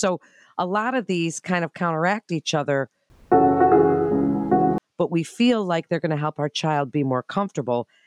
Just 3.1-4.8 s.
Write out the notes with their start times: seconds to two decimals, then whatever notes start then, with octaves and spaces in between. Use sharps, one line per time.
3.32 F#2 C#3 E3 F#4 A4
3.60 F#4
3.71 F#2 C#3 E3 E4 G#4
4.11 C#2 C#3 E3
4.51 C#2 C#3 E3 F#4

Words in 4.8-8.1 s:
but we feel like they're going to help our child be more comfortable.